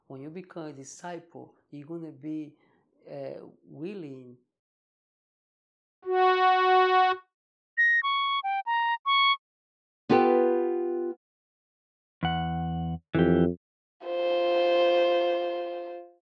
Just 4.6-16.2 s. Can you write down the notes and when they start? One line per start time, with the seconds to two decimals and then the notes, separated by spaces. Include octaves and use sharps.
6.05 F#4
7.78 A#6
8.03 C#6
8.44 G5
8.66 A#5
9.06 C#6
10.09 B3 F4 G4 A4 B4 G5
12.23 E2 F#5
13.15 F2 E3 G4
14.05 F4 C5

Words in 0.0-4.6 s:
When you become a disciple, you're going to be uh, willing